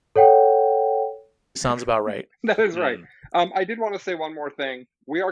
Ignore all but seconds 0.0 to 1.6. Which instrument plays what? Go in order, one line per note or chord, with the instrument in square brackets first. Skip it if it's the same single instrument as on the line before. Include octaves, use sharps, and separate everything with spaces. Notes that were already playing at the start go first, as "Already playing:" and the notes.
[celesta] A4 C#5 F#5 G5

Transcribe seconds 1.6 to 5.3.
sounds about right. that is right. Mm. Um, I did want to say one more thing. We are